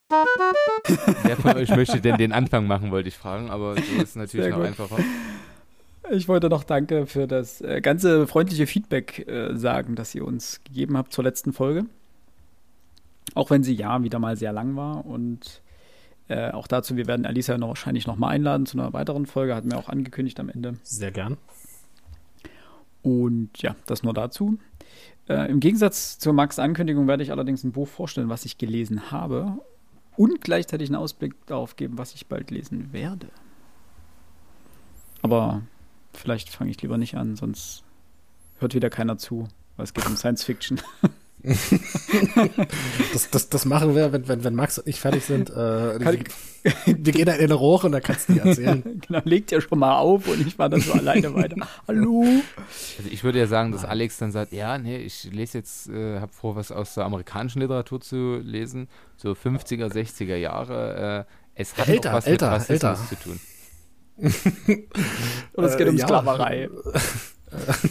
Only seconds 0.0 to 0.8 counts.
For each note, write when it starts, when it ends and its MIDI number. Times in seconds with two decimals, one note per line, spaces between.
0.12 0.23 63
0.25 0.35 71
0.39 0.51 66
0.54 0.67 74
0.67 0.77 69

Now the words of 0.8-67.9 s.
Wer von euch möchte denn den Anfang machen, wollte ich fragen, aber so ist natürlich noch einfacher. Ich wollte noch Danke für das äh, ganze freundliche Feedback äh, sagen, das ihr uns gegeben habt zur letzten Folge. Auch wenn sie ja wieder mal sehr lang war und äh, auch dazu, wir werden Alisa noch wahrscheinlich noch mal einladen zu einer weiteren Folge, hatten wir auch angekündigt am Ende. Sehr gern. Und ja, das nur dazu. Äh, Im Gegensatz zur Max Ankündigung werde ich allerdings ein Buch vorstellen, was ich gelesen habe und gleichzeitig einen Ausblick darauf geben, was ich bald lesen werde. Aber vielleicht fange ich lieber nicht an, sonst hört wieder keiner zu, weil es geht um Science Fiction. das, das, das machen wir, wenn, wenn, wenn Max und ich fertig sind. Äh, wir, wir gehen dann in eine Rohre und dann kannst du dir erzählen. genau, legt ja schon mal auf und ich war dann so alleine weiter. Hallo. Also ich würde ja sagen, dass Alex dann sagt, ja, nee, ich lese jetzt, äh, habe vor, was aus der amerikanischen Literatur zu lesen, so 50er, 60er Jahre. Äh, es hat älter, auch was älter, mit Rassismus älter. zu tun. Und es geht um Äh, ja. Sklaverei.